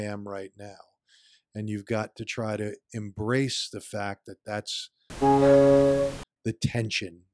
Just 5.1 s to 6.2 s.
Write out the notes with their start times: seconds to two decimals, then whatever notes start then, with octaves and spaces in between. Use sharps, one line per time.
5.22 C#3 G#5
5.40 C#5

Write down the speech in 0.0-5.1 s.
am right now. And you've got to try to embrace the fact that that's